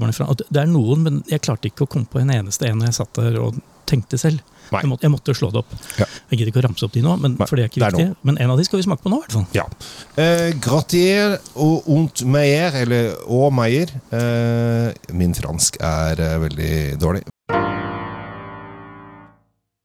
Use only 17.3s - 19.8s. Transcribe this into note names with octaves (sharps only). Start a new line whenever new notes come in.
A1 G2 F4 A#4